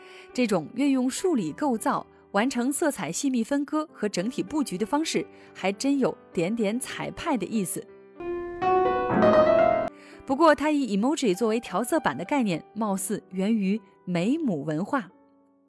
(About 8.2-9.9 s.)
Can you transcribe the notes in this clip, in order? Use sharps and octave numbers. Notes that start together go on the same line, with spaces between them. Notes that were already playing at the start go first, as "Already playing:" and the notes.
Already playing: F4
F#4
B4
A2 F#3 A3 C#4
D#5
D#5
E5
F5